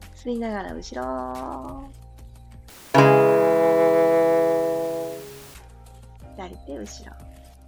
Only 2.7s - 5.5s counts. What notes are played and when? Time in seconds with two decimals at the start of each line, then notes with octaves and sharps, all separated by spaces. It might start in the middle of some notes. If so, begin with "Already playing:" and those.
2.94 C#3 E3 G#3